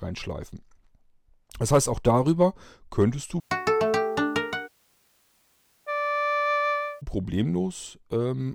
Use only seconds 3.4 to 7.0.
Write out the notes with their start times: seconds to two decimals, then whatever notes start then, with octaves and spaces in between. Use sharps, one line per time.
3.51 F#4
3.67 A4
3.81 A3
3.94 G4
4.17 D4
4.36 A#4
4.53 F#5
5.88 D5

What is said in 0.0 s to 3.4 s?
reinschleifen. Das heißt, auch darüber könntest du